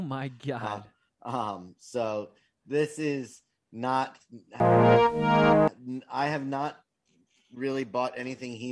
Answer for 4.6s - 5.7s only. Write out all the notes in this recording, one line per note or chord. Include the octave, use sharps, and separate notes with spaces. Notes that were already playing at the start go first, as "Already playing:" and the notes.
Already playing: A#2 F3 G#3
A#3 A#4
D#3 G#3 A#3 A#4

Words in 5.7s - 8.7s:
I have not really bought anything He